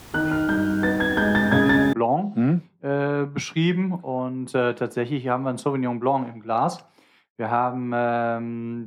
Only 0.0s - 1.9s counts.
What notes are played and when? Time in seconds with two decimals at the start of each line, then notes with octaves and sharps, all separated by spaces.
0.14 D#3 F#6
0.31 F6
0.48 G2 G6
0.82 B3 A6
1.00 G#6
1.17 G#3 G6
1.35 A6
1.51 C#3 G#6
1.69 A6